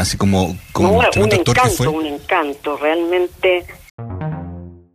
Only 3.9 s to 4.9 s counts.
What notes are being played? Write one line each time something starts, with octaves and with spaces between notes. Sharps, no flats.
A#2
F#2
D#3
F2